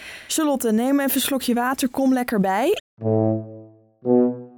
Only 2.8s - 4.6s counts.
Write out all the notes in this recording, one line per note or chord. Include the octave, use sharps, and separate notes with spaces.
A2
B2